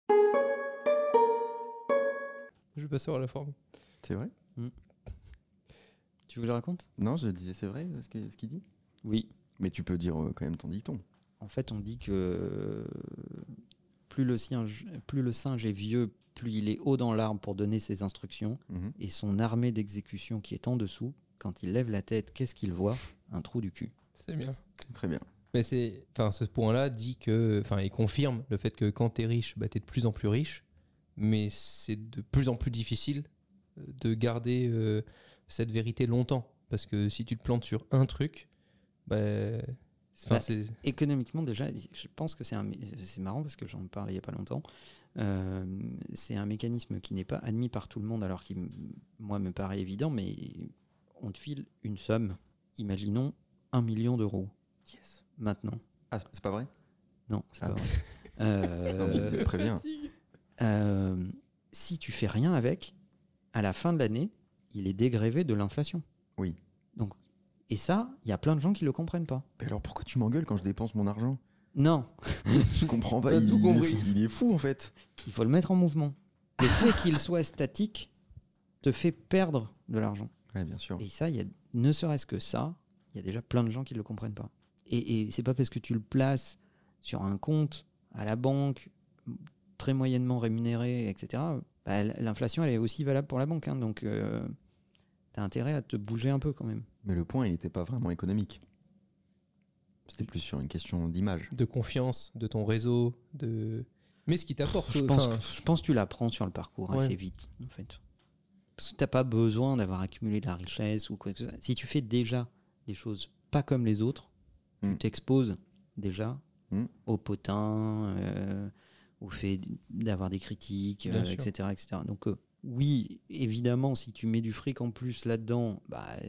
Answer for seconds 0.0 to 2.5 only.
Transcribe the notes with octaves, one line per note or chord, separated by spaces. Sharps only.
G#4
C#5
D5
A#4
C#5